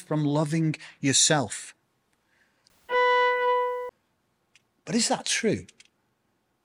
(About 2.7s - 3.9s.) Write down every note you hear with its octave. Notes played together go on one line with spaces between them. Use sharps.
B4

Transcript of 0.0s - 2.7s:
from loving yourself.